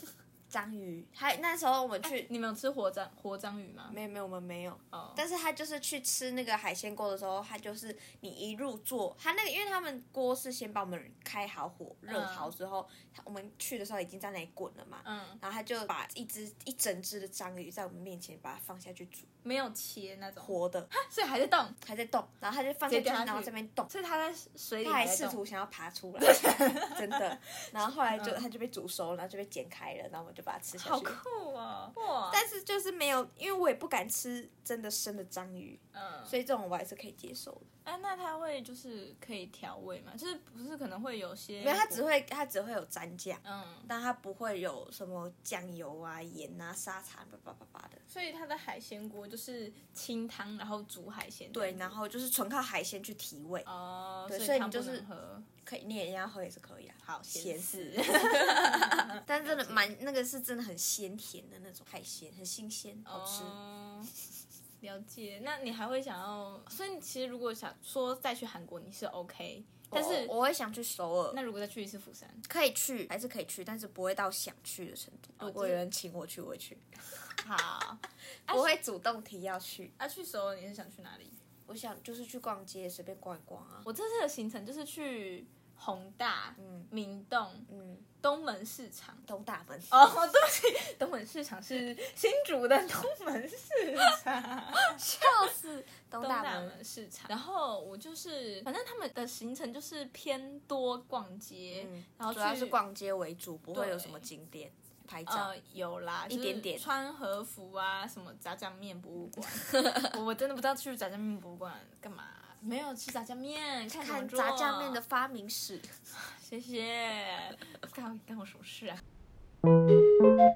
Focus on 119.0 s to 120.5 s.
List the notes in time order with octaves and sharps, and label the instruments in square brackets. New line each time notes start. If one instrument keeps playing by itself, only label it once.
[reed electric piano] E3 B4
[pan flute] G#4
[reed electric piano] A3 C5
[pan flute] F5